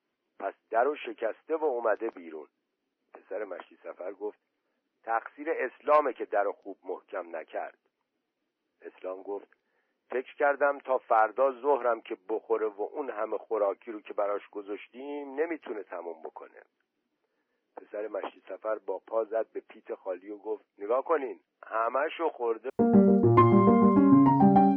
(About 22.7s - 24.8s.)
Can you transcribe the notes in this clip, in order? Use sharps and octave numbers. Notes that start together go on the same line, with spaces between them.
A#3
G3
A#3
A#2
A#2 C6
G3
A#3
G3
C#4
C#3
C#3 A#5
G3 G5
C#4 G5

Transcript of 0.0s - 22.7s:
پس در و شکسته و اومده بیرون. پسر مشتی سفر گفت تقصیر اسلامه که در خوب محکم نکرد. اسلام گفت فکر کردم تا فردا ظهرم که بخوره و اون همه خوراکی رو که براش گذاشتیم نمی‌تونه تموم بکنه. پسر مشتی سفر با پا زد به پیت خالی و گفت نگاه کنین همهشو خورده